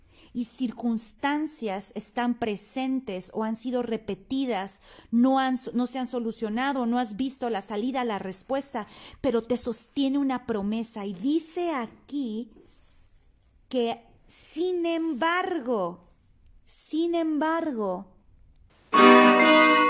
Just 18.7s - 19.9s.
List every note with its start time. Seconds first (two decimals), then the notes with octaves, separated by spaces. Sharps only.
18.94 G3 B3 D#4 C#6
19.40 D#4 B4 C7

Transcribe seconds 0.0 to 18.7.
y circunstancias están presentes o han sido repetidas, no, han, no se han solucionado, no has visto la salida, la respuesta, pero te sostiene una promesa y dice aquí que sin embargo, sin embargo,